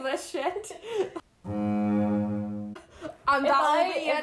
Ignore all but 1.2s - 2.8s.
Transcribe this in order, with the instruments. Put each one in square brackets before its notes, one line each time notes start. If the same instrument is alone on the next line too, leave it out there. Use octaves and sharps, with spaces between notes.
[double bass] G#2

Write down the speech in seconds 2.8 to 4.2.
And If that'll I be if it.